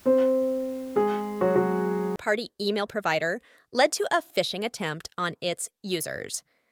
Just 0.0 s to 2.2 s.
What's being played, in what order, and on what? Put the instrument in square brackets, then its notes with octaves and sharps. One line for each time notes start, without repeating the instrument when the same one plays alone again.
[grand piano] C4 C5
G#3 G#4
F#3 F#4
F#3 F#4